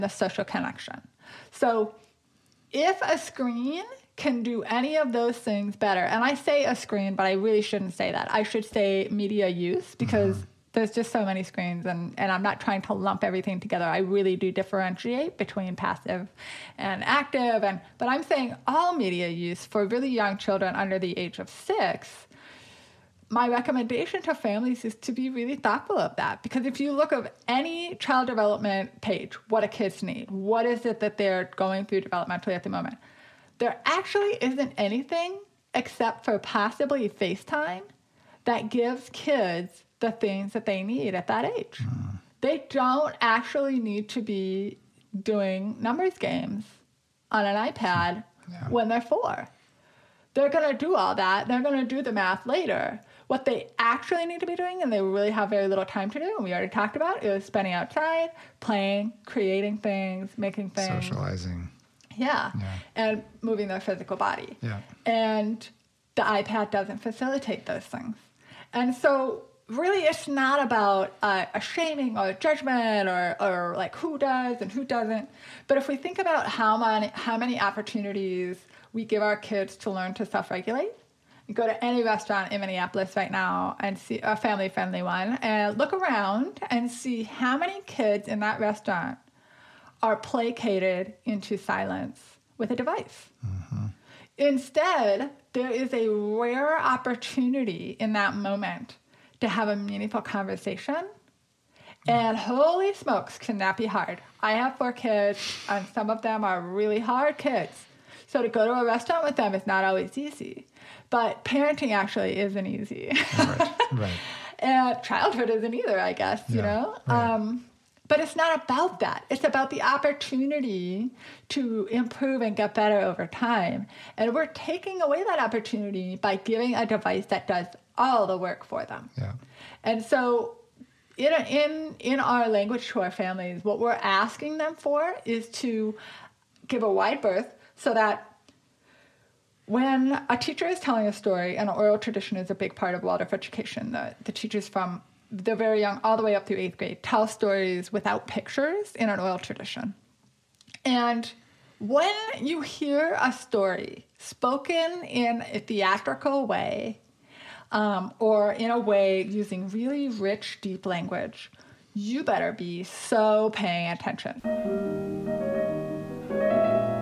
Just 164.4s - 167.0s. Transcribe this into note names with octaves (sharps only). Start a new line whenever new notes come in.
A#3 D#5
G3
D#3
D#3
A#3 D#5
C#5
G3
D#5
D#3
D#3
B3
G#3 C#5
D#5
A#2 E5
E5
A#2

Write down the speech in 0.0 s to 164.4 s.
the social connection. So, if a screen can do any of those things better, and I say a screen, but I really shouldn't say that. I should say media use because mm-hmm. there's just so many screens, and, and I'm not trying to lump everything together. I really do differentiate between passive and active, and but I'm saying all media use for really young children under the age of six my recommendation to families is to be really thoughtful of that because if you look at any child development page what do kids need what is it that they're going through developmentally at the moment there actually isn't anything except for possibly facetime that gives kids the things that they need at that age hmm. they don't actually need to be doing numbers games on an ipad Yeah. when they're four they're going to do all that. They're going to do the math later. What they actually need to be doing, and they really have very little time to do, and we already talked about, is spending outside, playing, creating things, making things. Socializing. Yeah. Yeah. And moving their physical body. Yeah. And the iPad doesn't facilitate those things. And so, really, it's not about uh, a shaming or a judgment or, or like who does and who doesn't. But if we think about how many, how many opportunities we give our kids to learn to self regulate, you go to any restaurant in Minneapolis right now and see a family friendly one and look around and see how many kids in that restaurant are placated into silence with a device. Mm-hmm. Instead, there is a rare opportunity in that moment to have a meaningful conversation. And holy smokes, can that be hard? I have four kids, and some of them are really hard kids. So to go to a restaurant with them is not always easy. But parenting actually isn't easy. Right. right. and childhood isn't either, I guess, you know? right. Um, but it's not about that. It's about the opportunity to improve and get better over time. And we're taking away that opportunity by giving a device that does all the work for them. Yeah. And so in, in, in our language to our families, what we're asking them for is to give a wide berth so that when a teacher is telling a story, and oral tradition is a big part of Waldorf education, the, the teachers from they're very young all the way up through eighth grade tell stories without pictures in an oral tradition. And when you hear a story spoken in a theatrical way, um, or in a way using really rich, deep language, you better be so paying attention.